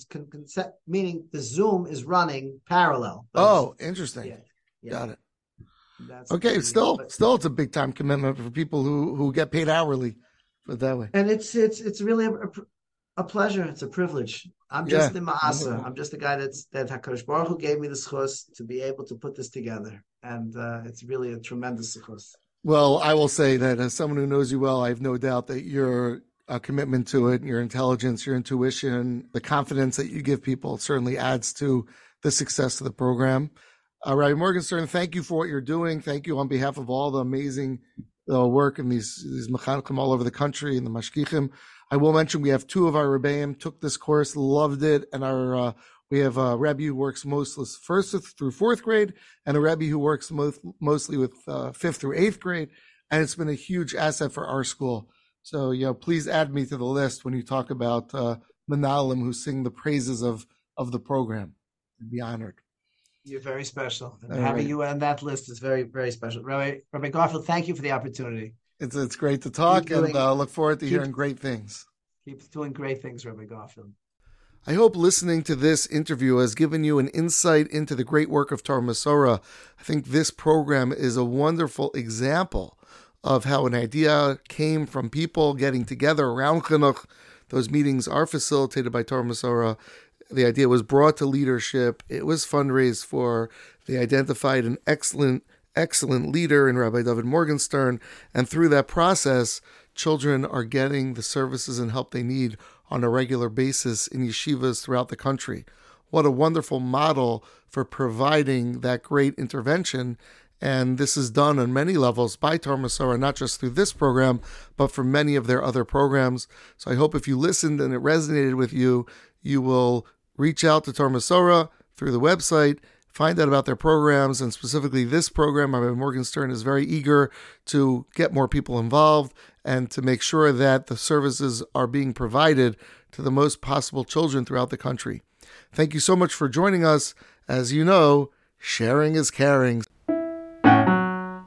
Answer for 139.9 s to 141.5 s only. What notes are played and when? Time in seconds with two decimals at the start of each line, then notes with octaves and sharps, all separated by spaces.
140.08 E4
140.64 A2 C#4 F#5 G5
140.87 F#3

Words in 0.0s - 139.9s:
Con- concept, meaning the Zoom is running parallel. oh, interesting. yeah, yeah. Got it. That's Okay, still, but- still, it's a big time commitment for people who who get paid hourly. Put that way. and it's it's it's really a, a, a pleasure. It's a privilege. I'm Yeah. just the maasa. Wonderful. I'm just the guy that's that Hakadosh Baruch Hu gave me the schus to be able to put this together, and uh, it's really a tremendous schus. Well, I will say that as someone who knows you well, I have no doubt that your uh, commitment to it, your intelligence, your intuition, the confidence that you give people certainly adds to the success of the program. Uh, Rabbi Morgenstern, thank you for what you're doing. Thank you on behalf of all the amazing uh, work in these these mechanikim all over the country and the mashgichim. I will mention we have two of our rebbeim took this course, loved it, and our uh, we have a rebbe who works mostly first through fourth grade, and a rebbe who works most, mostly with uh, fifth through eighth grade, and it's been a huge asset for our school. So you know, please add me to the list when you talk about uh, Menahalim who sing the praises of of the program. I'd be honored. You're very special, and All having right. you on that list is very very special. Rabbi Rabbi Garfield, thank you for the opportunity. It's it's great to talk, Keep and doing- uh, look forward to keep- hearing great things. Keep doing great things, Rabbi Garfield. I hope listening to this interview has given you an insight into the great work of Torah Umesorah. I think this program is a wonderful example of how an idea came from people getting together around Chinuch. Those meetings are facilitated by Torah Umesorah. The idea was brought to leadership. It was fundraised for. They identified an excellent, excellent leader in Rabbi David Morgenstern. And through that process, children are getting the services and help they need on a regular basis in yeshivas throughout the country. What a wonderful model for providing that great intervention. And this is done on many levels by Torah not just through this program, but for many of their other programs. So I hope if you listened and it resonated with you, you will reach out to Torah Umesorah, through the website, find out about their programs, and specifically this program. Rabbi Morgenstern is very eager to get more people involved and to make sure that the services are being provided to the most possible children throughout the country. Thank you so much for joining us. As you know, sharing is caring.